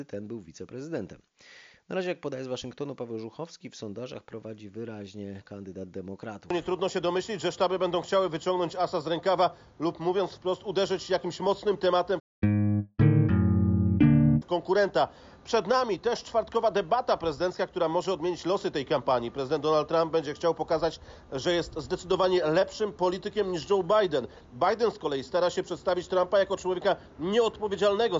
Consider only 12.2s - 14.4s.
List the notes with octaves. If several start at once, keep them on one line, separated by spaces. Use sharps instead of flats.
G#2
A2 D3 D#3
F#2 A2
D#1 D3 A#3 D4